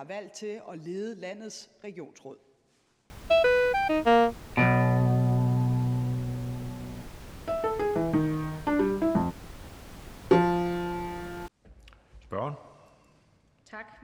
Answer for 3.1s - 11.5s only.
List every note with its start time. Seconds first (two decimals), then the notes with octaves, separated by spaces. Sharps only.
3.30 E5
3.44 B4
3.74 G5
3.89 D#4
4.06 A#3
4.57 B1 E2 B2
7.48 E5
7.64 A4
7.79 G#4
7.96 E3
8.13 D#3
8.67 D4
8.79 G3
9.02 E4
9.15 F2
10.31 F3